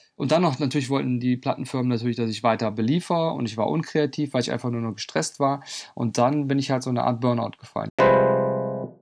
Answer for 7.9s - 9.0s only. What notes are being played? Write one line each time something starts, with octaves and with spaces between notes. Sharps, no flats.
C3 F3 G3 G#3 B4 C5